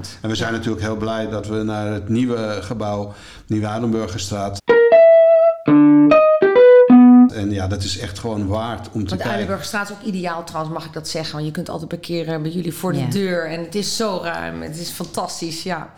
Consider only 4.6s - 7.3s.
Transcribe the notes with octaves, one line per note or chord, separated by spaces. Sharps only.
A#4
E5
D3
D#5
G4
B4
B3